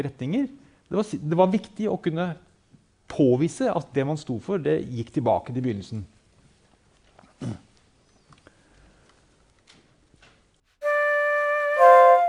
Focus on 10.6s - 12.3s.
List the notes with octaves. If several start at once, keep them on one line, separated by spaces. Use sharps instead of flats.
D5
C5 F5